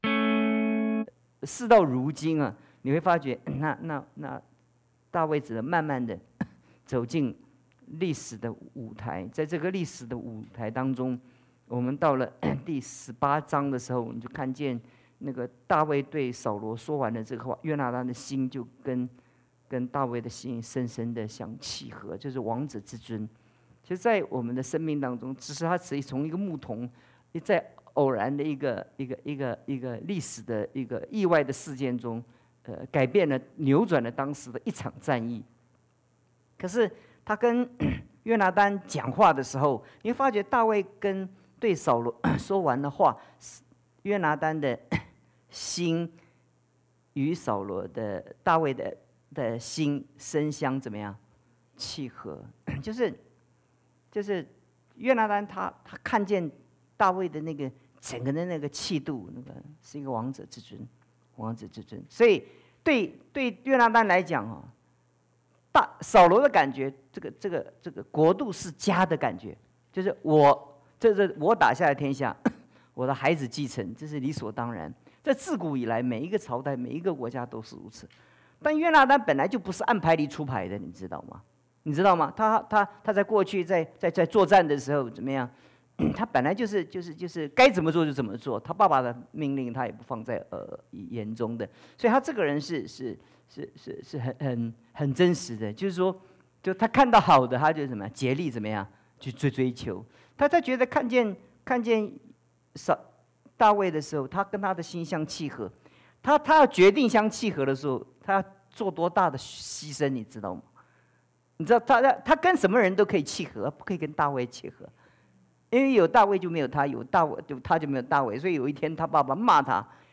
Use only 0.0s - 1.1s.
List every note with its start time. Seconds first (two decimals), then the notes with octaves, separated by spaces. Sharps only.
0.04 A3 C#4